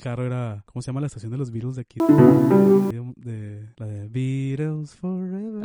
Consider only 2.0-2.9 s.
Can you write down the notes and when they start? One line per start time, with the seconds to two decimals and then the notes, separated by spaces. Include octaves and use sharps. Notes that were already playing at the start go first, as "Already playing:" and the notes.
Already playing: E4
2.09 D3
2.18 B2
2.27 C#3
2.50 G3
2.64 G4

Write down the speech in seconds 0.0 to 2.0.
carro era... ¿Cómo se llama la estación de los Beatles de aquí?